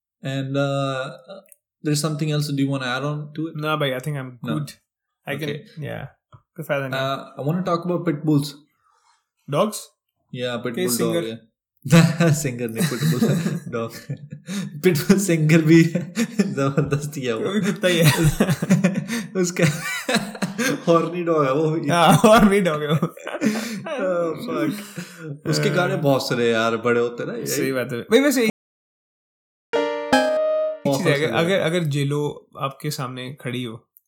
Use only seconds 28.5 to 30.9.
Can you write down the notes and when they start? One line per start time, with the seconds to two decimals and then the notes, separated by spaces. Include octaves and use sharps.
29.73 D4 A#4
30.13 C4 D#5 G#5 G6